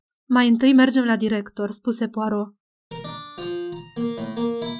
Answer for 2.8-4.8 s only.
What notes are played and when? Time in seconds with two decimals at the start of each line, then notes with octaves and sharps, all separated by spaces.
2.91 A#4
3.04 D4
3.38 F3
3.72 A#5
3.97 A#3
4.18 A2
4.37 A#3
4.62 E4